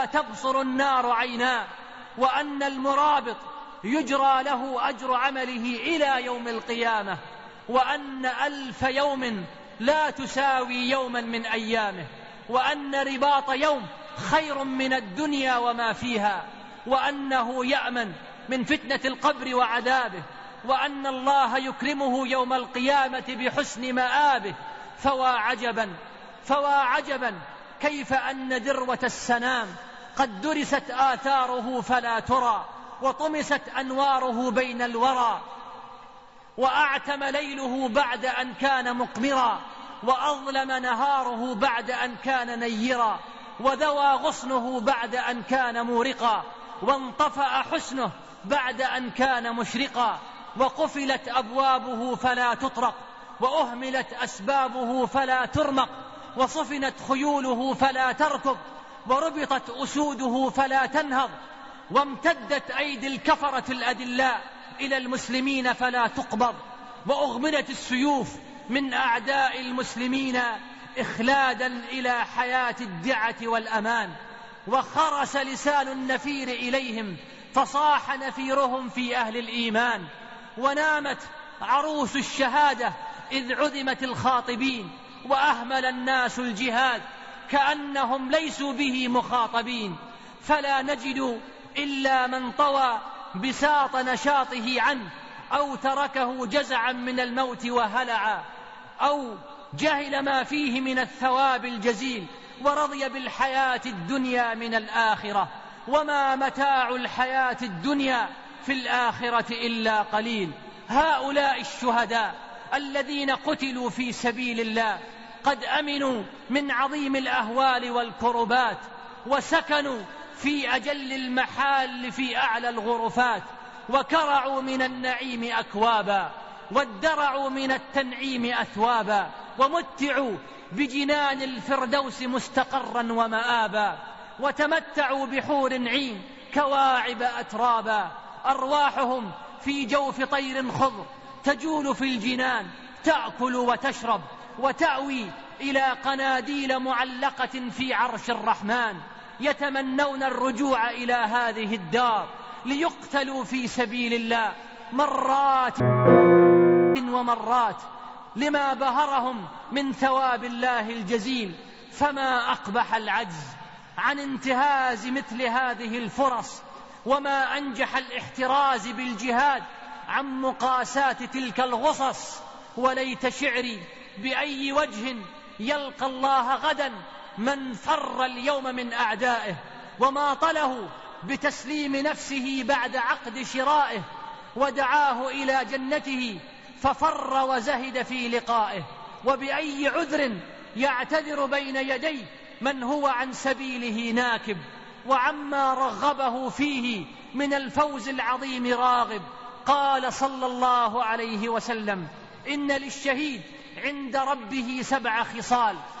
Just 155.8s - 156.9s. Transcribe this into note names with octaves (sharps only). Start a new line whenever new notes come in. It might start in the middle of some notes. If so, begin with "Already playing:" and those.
Already playing: B2 G#3 B3
F3 B3 F4